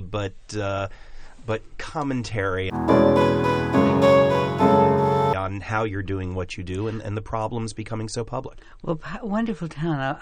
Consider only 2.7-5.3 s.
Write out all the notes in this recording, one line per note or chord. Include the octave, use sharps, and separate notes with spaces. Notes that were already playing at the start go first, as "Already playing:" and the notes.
Already playing: E2 B2 G#3 E4
E2 B2 G#3 C#4 E4 D5
B4
B4
F#2 C#3 G#3 C#5
C#5
B4
F#2 C#3 G#3 A4
A4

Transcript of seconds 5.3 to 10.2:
on how you're doing what you do and, and the problems becoming so public. Well, P- Wonderful Town, I'll,